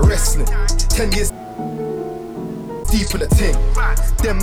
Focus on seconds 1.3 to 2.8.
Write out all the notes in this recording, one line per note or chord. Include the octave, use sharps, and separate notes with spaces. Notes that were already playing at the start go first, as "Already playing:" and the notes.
Already playing: A#1 A2 F#3 F#5
D#2 D#3 A3 F#5
A4
F#4
F4
F4
F1 F2 D#3 A3 F#4
A#4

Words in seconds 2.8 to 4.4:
deep in the ting. Them